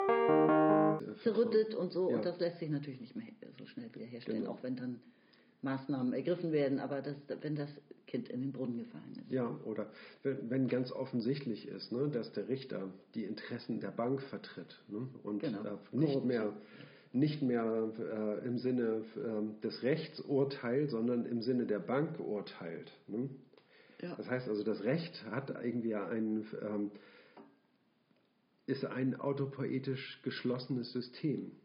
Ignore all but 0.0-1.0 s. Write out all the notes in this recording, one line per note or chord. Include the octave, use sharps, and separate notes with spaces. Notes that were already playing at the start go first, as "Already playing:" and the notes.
Already playing: G4
A#3
D#3
D#3
G#3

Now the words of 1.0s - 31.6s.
Äh, Zerrüttet und so. Ja. Und das lässt sich natürlich nicht mehr so schnell wiederherstellen, genau. auch wenn dann Maßnahmen ergriffen werden, aber das, wenn das Kind in den Brunnen gefallen ist. Ja, oder wenn, wenn ganz offensichtlich ist, ne, dass der Richter die Interessen der Bank vertritt ne, und genau. äh, nicht mehr, nicht mehr äh, im Sinne äh, des Rechts urteilt, sondern im Sinne der Bank urteilt. Ne? Ja. Das heißt also, das Recht hat irgendwie ein, ähm, ist ein autopoetisch geschlossenes System.